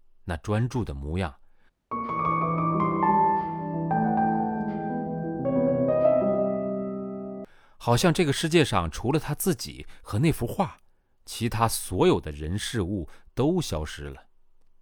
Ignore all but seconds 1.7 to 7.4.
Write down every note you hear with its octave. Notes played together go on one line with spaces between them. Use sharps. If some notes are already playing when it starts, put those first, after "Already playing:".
A#3 C#6
E3 C#6
D6
E3 C#6
E3 D6
D#4 D6
G3
C6
E3
A5
G3
E3
E3
D4
E3
A3 G5
E3 F#5
G5
E3
E3
G#3
G#3
B3
E3
E3
C3
C#5
B3
C3 C#5
C4 D#5
D#4 E5
G3 D#5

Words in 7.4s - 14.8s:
好像这个世界上除了他自己和那幅画，其他所有的人事物都消失了。